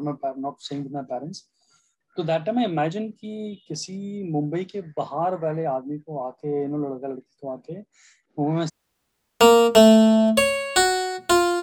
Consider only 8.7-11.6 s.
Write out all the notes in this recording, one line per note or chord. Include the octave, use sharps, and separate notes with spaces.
A#3
A3
C#5
F#4
F4